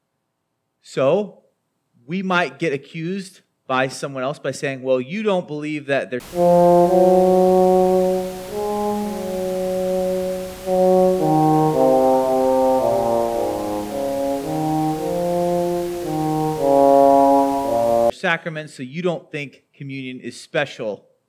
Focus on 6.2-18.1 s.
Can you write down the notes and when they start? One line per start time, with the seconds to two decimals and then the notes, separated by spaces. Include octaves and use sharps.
6.35 F3
6.89 F#3
8.50 G#3
9.04 F#3
10.66 F#3
11.20 D#3
11.74 C3
12.28 C3
12.81 A#2
13.35 G#2
13.89 C#3
14.43 D#3
14.96 F3
16.04 D#3
16.59 C#3
17.66 A#2